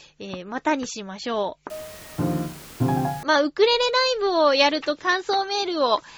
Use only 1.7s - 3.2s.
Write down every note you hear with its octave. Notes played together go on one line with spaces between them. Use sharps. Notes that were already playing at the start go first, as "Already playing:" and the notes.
Already playing: D#5
D#2 D3 F3
D2 C3 F3
G#5
G5
F5 G#5